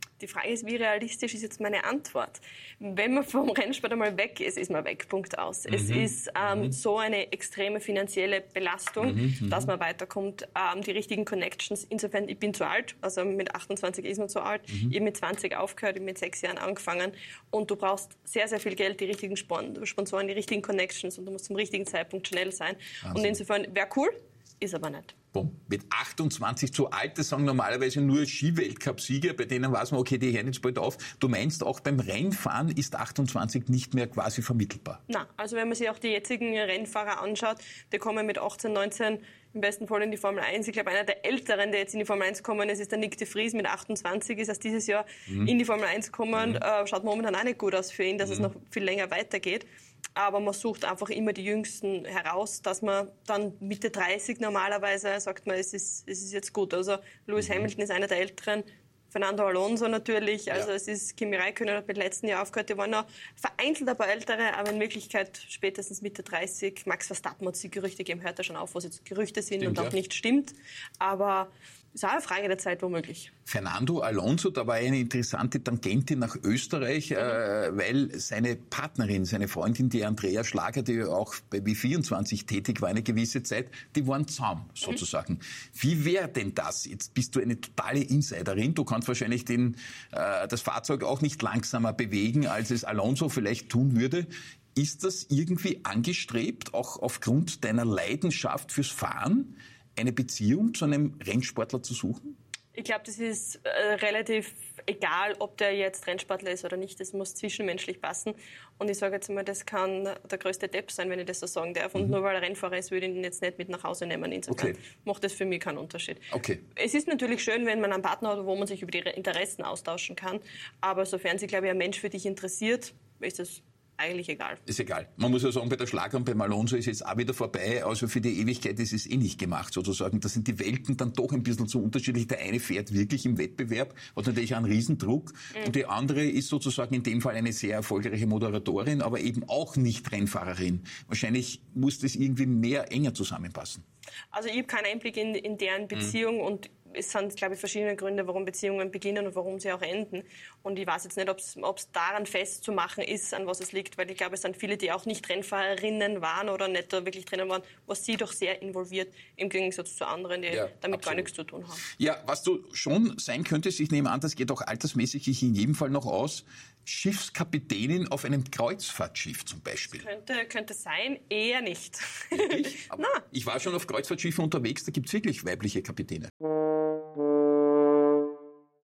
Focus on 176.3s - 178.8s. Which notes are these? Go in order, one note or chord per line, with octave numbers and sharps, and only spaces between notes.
D#3
D3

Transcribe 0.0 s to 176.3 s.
Die Frage ist, wie realistisch ist jetzt meine Antwort? Wenn man vom Rennsport einmal weg ist, ist man weg, Punkt aus. Es ist ähm, so eine extreme finanzielle Belastung, dass man weiterkommt, ähm, die richtigen Connections. Insofern, ich bin zu alt, also mit 28 ist man zu alt. Ich habe mit 20 aufgehört, ich habe mit sechs Jahren angefangen und du brauchst sehr, sehr viel Geld, die richtigen Spon- Sponsoren, die richtigen Connections und du musst zum richtigen Zeitpunkt schnell sein. Und insofern, wäre cool, ist aber nicht. Bumm. Mit 28 zu alt, das sagen normalerweise nur Skiweltcup-Sieger, bei denen weiß man, okay, die hören jetzt bald auf. Du meinst, auch beim Rennfahren ist 28 nicht mehr quasi vermittelbar? Na, also wenn man sich auch die jetzigen Rennfahrer anschaut, die kommen mit 18, 19 im besten Fall in die Formel 1. Ich glaube, einer der Älteren, der jetzt in die Formel 1 gekommen ist, ist der Nick de Vries mit 28, ist erst dieses Jahr in die Formel 1 gekommen. Äh, schaut momentan auch nicht gut aus für ihn, dass es noch viel länger weitergeht. Aber man sucht einfach immer die Jüngsten heraus, dass man dann Mitte 30 normalerweise sagt man, es ist, es ist jetzt gut. Also Lewis Hamilton ist einer der Älteren, Fernando Alonso natürlich, also Ja. es ist Kimi Räikkönen hat mit letzten Jahr aufgehört, die waren noch vereinzelt ein paar Ältere, aber in Wirklichkeit spätestens Mitte 30. Max Verstappen hat die Gerüchte gegeben, hört er schon auf, was jetzt Gerüchte sind Stimmt, und auch ja. nicht stimmt. Aber ist auch eine Frage der Zeit womöglich. Fernando Alonso, da war eine interessante Tangente nach Österreich, äh, weil seine Partnerin, seine Freundin, die Andrea Schlager, die auch bei B24 tätig war eine gewisse Zeit, die waren zahm sozusagen. Wie wäre denn das? Jetzt bist du eine totale Insiderin. Du kannst wahrscheinlich den, äh, das Fahrzeug auch nicht langsamer bewegen, als es Alonso vielleicht tun würde. Ist das irgendwie angestrebt, auch aufgrund deiner Leidenschaft fürs Fahren, eine Beziehung zu einem Rennsportler zu suchen? Ich glaube, das ist äh, relativ egal, ob der jetzt Rennsportler ist oder nicht. Das muss zwischenmenschlich passen. Und ich sage jetzt mal, das kann der größte Depp sein, wenn ich das so sagen darf. Und nur weil er Rennfahrer ist, würde ich ihn jetzt nicht mit nach Hause nehmen. Insofern Okay. macht das für mich keinen Unterschied. Okay. Es ist natürlich schön, wenn man einen Partner hat, wo man sich über die Interessen austauschen kann. Aber sofern sich, glaube ich, ein Mensch für dich interessiert, ist das eigentlich egal. Ist egal. Man muss ja sagen, bei der Schlager und beim Alonso ist jetzt auch wieder vorbei. Also für die Ewigkeit ist es eh nicht gemacht, sozusagen. Da sind die Welten dann doch ein bisschen zu unterschiedlich. Der eine fährt wirklich im Wettbewerb, hat natürlich einen Riesendruck. Und die andere ist sozusagen in dem Fall eine sehr erfolgreiche Moderatorin, aber eben auch nicht Rennfahrerin. Wahrscheinlich muss das irgendwie mehr enger zusammenpassen. Also ich habe keinen Einblick in, in Mhm. deren Beziehung und es sind, glaube ich, verschiedene Gründe, warum Beziehungen beginnen und warum sie auch enden. Und ich weiß jetzt nicht, ob es daran festzumachen ist, an was es liegt, weil ich glaube, es sind viele, die auch nicht Rennfahrerinnen waren oder nicht da wirklich drinnen waren, was sie doch sehr involviert, im Gegensatz zu anderen, die Ja, damit gar absolut. nichts zu tun haben. Ja, was du schon sein könntest, ich nehme an, das geht auch altersmäßig in jedem Fall noch aus, Schiffskapitänin auf einem Kreuzfahrtschiff zum Beispiel. Könnte, könnte sein, eher nicht. Ich, aber ich war schon auf Kreuzfahrtschiffen unterwegs, da gibt's wirklich weibliche Kapitäne.